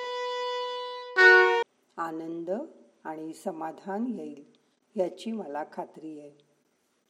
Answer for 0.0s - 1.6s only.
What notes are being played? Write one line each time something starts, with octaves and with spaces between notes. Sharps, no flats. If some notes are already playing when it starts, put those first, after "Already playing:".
Already playing: B4
F#4 A#4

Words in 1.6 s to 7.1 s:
आनंद आणि समाधान येईल याची मला खात्री आहे.